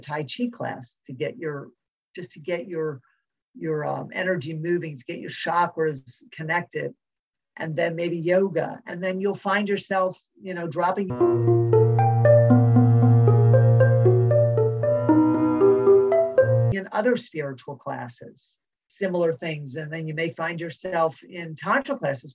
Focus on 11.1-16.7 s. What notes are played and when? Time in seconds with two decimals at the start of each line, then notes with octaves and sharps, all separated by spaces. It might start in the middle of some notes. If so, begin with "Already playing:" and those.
Already playing: B2
11.21 F4
11.34 A#2
11.47 F4
11.72 A#2 A4
11.99 G5
12.25 D5
12.50 B3
12.76 B3
13.02 B3
13.28 G#4
13.54 C5
13.80 C5
14.05 F#4
14.31 D5
14.57 A4
14.83 B2 D5
15.09 D#4
15.34 D#4
15.61 G4
15.87 G4
16.12 E5
16.38 A#2 C5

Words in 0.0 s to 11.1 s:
Tai Chi class to get your just to get your your um, energy moving, to get your chakras connected, and then maybe yoga, and then you'll find yourself, you know, dropping